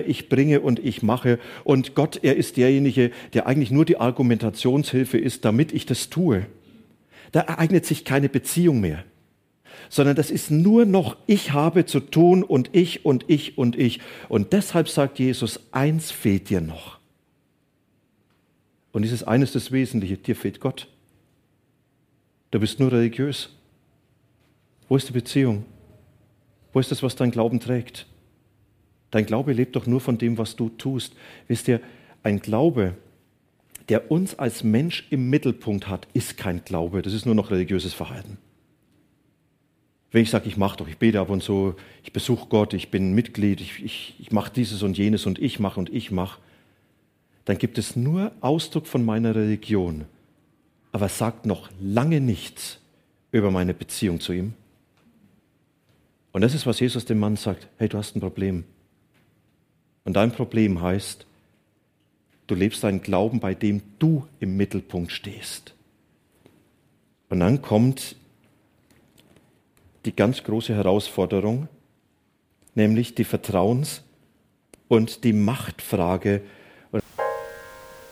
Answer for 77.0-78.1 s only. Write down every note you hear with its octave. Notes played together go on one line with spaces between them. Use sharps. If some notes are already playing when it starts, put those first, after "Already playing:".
A#4 C5 C#5 D#5 G#5 C6